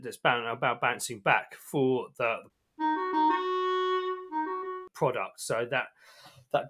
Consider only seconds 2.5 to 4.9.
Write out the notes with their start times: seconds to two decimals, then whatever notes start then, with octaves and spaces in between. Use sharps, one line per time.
2.80 D#4
2.96 F#4
3.13 D#4
3.30 F#4
4.30 D#4
4.46 F#4
4.63 F#4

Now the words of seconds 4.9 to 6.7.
product. So that that